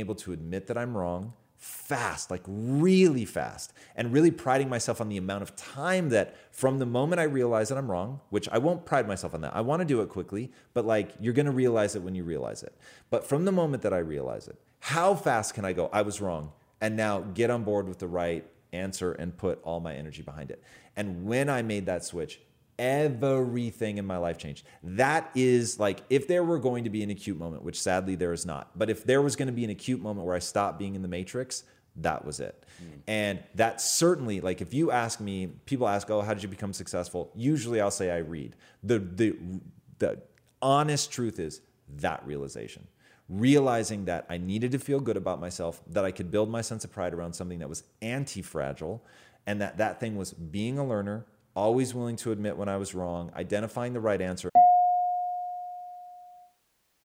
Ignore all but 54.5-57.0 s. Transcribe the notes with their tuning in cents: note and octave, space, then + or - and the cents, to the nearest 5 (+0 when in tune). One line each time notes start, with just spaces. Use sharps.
F5 +45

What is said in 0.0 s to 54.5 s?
able to admit that I'm wrong fast, like really fast, and really priding myself on the amount of time that from the moment I realize that I'm wrong, which I won't pride myself on that. I want to do it quickly, but like you're going to realize it when you realize it. But from the moment that I realize it, how fast can I go? I was wrong. And now get on board with the right answer and put all my energy behind it. And when I made that switch, everything in my life changed. That is like if there were going to be an acute moment, which sadly there is not, but if there was going to be an acute moment where I stopped being in the matrix, that was it. Mm. And that certainly, like if you ask me, people ask, "Oh, how did you become successful?" Usually, I'll say I read. The the the honest truth is that realization. Realizing that I needed to feel good about myself, that I could build my sense of pride around something that was anti fragile, and that that thing was being a learner, always willing to admit when I was wrong, identifying the right answer